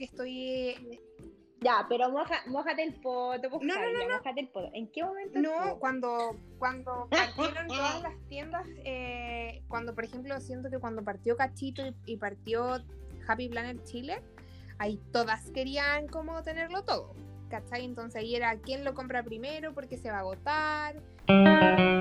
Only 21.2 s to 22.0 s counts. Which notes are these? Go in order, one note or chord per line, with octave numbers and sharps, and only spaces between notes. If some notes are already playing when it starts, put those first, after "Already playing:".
G3
D#4
F#3
F#3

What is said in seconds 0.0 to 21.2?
estoy. Ya, pero moja, mojate el poto, pues, no, no, no, mojate el poto. ¿En qué momento? No, cuando, cuando partieron todas las tiendas, eh, cuando por ejemplo siento que cuando partió Cachito y, partió Happy Planet Chile, ahí todas querían como tenerlo todo. ¿Cachai? Entonces ahí era quién lo compra primero porque se va a agotar